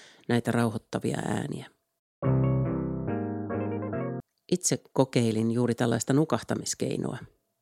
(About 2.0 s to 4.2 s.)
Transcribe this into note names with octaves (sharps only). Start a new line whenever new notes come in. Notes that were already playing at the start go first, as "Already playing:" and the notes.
C2 C3 E3 C#5
C#5
C2 C3 E3
G#2 G3 A#3
G#2 G3 A#3 C#5
C5
A#4
C5
C3 F3 A#3 E5
C#5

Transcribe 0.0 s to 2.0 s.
näitä rauhoittavia ääniä.